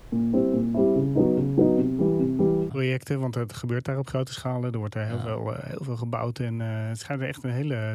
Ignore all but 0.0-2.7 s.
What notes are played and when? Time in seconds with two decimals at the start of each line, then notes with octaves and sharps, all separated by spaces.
0.12 A#2
0.33 G3 C4 E4
0.54 A#2
0.74 G3 C4 E4
0.95 C#3
1.15 F#3 B3 D#4
1.37 C#3
1.58 F#3 B3 D#4
1.77 C3
1.99 E3 G3
2.19 C3
2.39 E3 G3